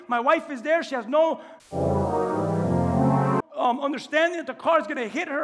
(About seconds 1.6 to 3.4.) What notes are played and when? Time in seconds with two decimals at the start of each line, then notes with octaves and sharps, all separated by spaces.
1.71 F2 C#3 E3 G3
2.00 F#3 A#3 D#4
2.30 G#2 E3 G3
2.60 F2 C3 F3 A#3
2.90 C#3 F#3 A3 C4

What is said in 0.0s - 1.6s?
My wife is there. She has no